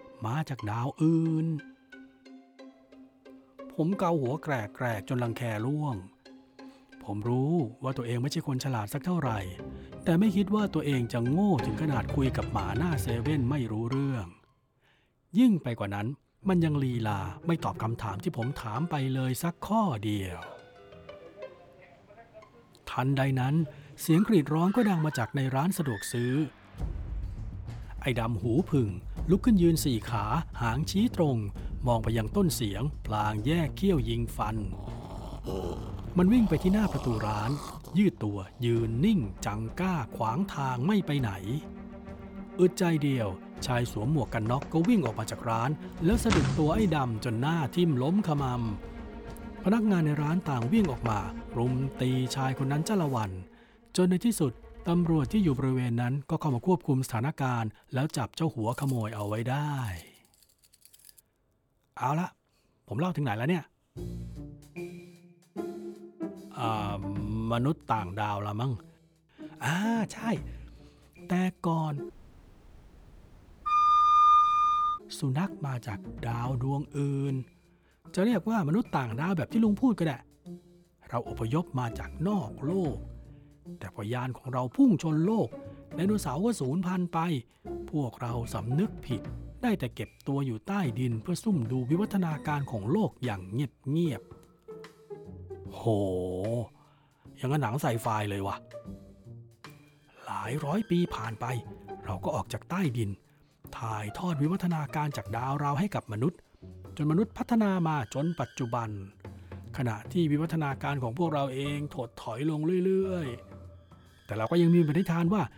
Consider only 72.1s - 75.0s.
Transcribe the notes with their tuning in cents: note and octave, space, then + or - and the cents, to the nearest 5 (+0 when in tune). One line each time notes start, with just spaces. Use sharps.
D#6 -45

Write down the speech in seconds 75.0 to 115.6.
สุนัขมาจากดาวดวงอื่นจะเรียกว่ามนุษย์ต่างดาวแบบที่ลุงพูดก็ได้เราอพยพมาจากนอกโลกแต่พอยานของเราพุ่งชนโลกไดโนเสาร์ก็สูญพันธุ์ไปพวกเราสำนึกผิดได้แต่เก็บตัวอยู่ใต้ดินเพื่อซุ่มดูวิวัฒนาการของโลกอย่างเงียบๆโหอย่างกับหนังไซไฟเลยว่ะหลายร้อยปีผ่านไปเราก็ออกจากใต้ดินถ่ายทอดวิวัฒนาการจากดาวเราให้กับมนุษย์จนมนุษย์พัฒนามาจนปัจจุบันขณะที่วิวัฒนาการของพวกเราเองถดถอยลงเรื่อยๆ แต่เราก็ยังมีปณิธานว่า